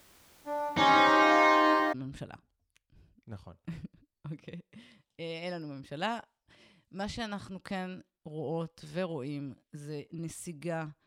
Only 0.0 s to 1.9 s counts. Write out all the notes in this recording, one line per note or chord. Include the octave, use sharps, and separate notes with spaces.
D4
C#4 D#4 G4 C5
F4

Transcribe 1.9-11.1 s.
ממשלה. נכון. אוקיי. אה, אין לנו ממשלה. מה שאנחנו כן רואות ורואים זה נסיגה